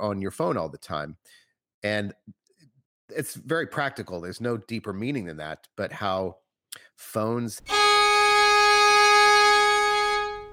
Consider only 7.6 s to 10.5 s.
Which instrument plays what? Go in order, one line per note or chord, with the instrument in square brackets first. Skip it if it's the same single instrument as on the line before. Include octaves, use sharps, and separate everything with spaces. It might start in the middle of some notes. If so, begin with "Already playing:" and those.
[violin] G#4 C#7